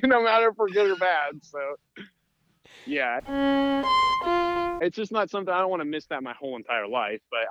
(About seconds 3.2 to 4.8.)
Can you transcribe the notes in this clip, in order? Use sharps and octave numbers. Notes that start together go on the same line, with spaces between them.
C#4
C6
F4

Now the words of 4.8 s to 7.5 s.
it's just not something I don't want to miss that my whole entire life. But